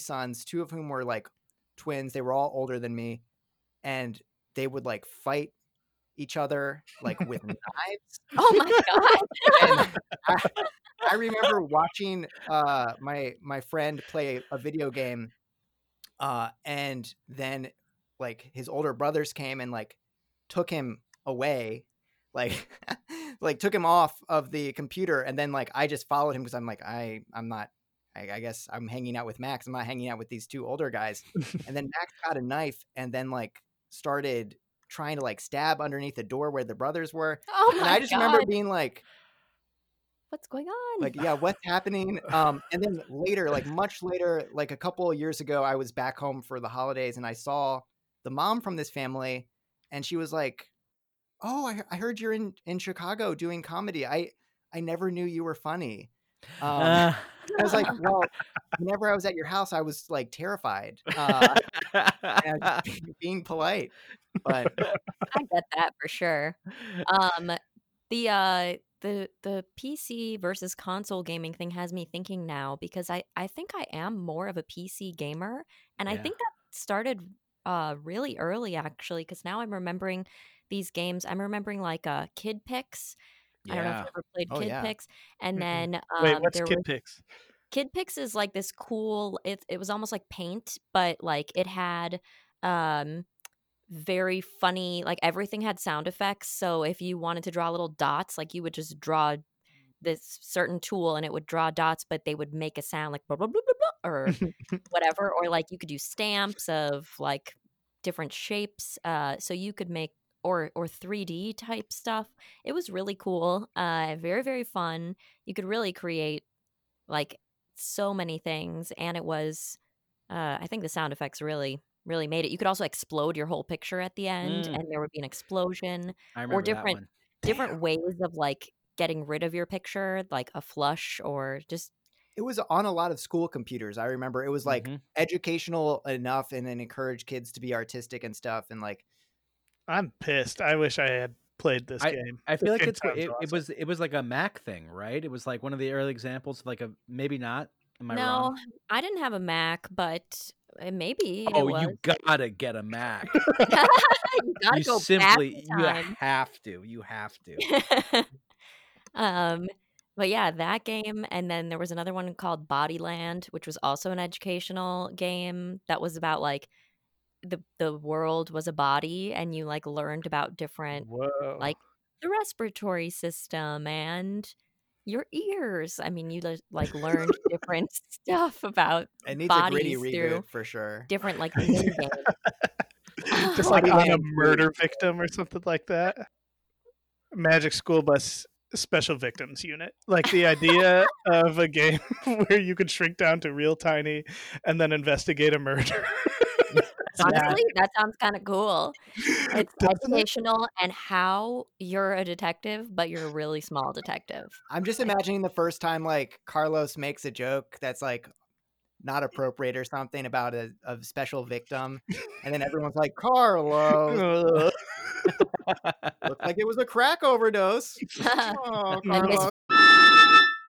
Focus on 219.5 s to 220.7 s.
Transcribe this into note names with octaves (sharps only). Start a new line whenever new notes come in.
E6 A6